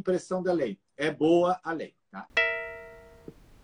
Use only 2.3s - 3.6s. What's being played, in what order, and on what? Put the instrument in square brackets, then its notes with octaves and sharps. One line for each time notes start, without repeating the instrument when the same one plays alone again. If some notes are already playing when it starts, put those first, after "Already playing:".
[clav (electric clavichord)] A#4 E5